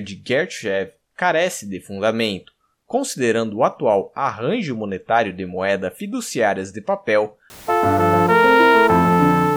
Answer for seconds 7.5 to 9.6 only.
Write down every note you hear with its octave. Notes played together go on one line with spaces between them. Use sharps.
F4 A4
G2
F3 A4
F3
A3 A#4
C4
E4
A3
F2 A4
F2
D3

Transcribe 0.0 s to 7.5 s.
de Gertchev carece de fundamento, considerando o atual arranjo monetário de moeda fiduciárias de papel,